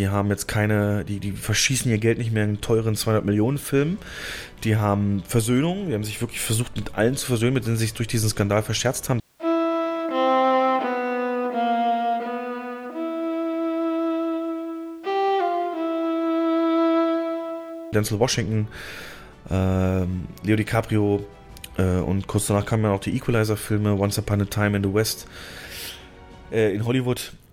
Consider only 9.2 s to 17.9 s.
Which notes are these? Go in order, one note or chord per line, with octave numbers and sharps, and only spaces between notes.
E4
C4
B3
A#3
B3
E4
G4
F4
E4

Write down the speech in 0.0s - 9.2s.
Die haben jetzt keine, die, die verschießen ihr Geld nicht mehr in teuren 200 Millionen Filmen. Die haben Versöhnung. Die haben sich wirklich versucht, mit allen zu versöhnen, mit denen sie sich durch diesen Skandal verscherzt haben.